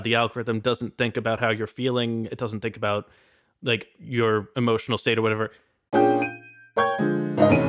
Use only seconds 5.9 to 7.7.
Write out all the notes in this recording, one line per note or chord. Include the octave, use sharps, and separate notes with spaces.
A#2 C#4 D4 G#4 G5 G6
D#7
A#4 C#5 G5 C#6 G6 G#6
D3 F3 G#3
C#2 G#2 D#5
F1 E2 C#4 D#7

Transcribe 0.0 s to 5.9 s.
the algorithm doesn't think about how you're feeling, it doesn't think about like your emotional state or whatever.